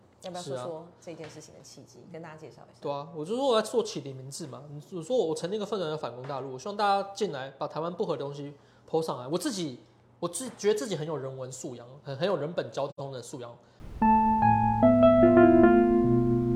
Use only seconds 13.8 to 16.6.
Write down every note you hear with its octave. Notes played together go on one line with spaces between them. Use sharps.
A3 A5
A2 G#5
B3 E5
E5
B3 F4
F4
E4
A3 F4
B2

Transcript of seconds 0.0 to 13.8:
要不要说说这件事情的契机，跟大家介绍一下？对啊，我就说我在做启迪明智嘛。你我说我成立一个愤人的反攻大陆，我希望大家进来把台湾不合的东西抛上来。我自己，我自觉得自己很有人文素养，很很有人本交通的素养，